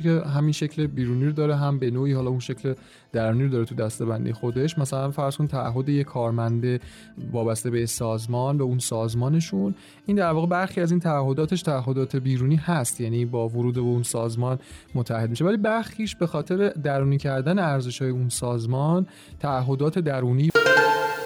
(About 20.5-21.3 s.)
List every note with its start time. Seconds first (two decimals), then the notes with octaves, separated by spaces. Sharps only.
20.55 A#4
20.66 C5
20.77 A5